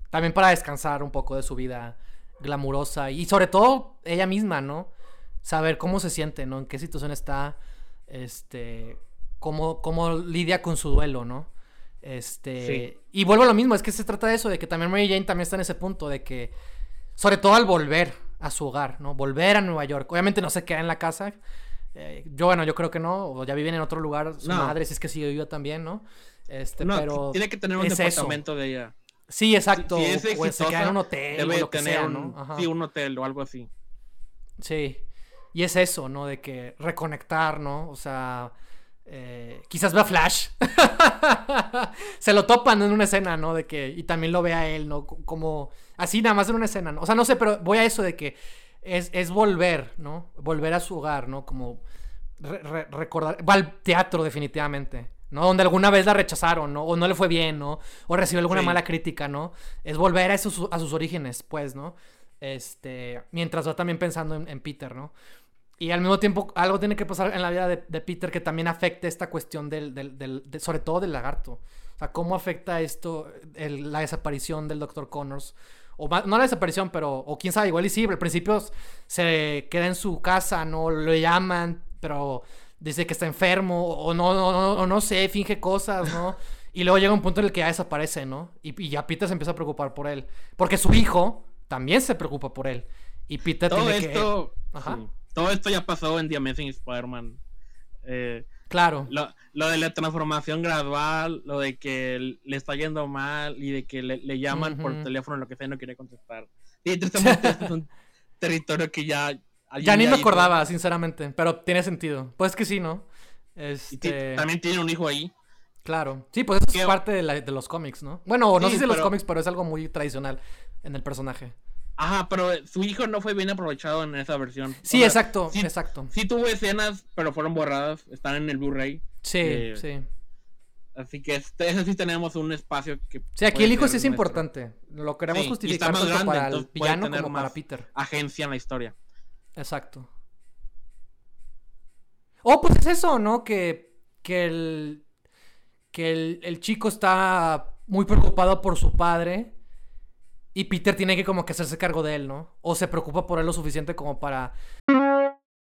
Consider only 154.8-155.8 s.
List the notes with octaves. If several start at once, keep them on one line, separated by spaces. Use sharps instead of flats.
C#4
C4
C#4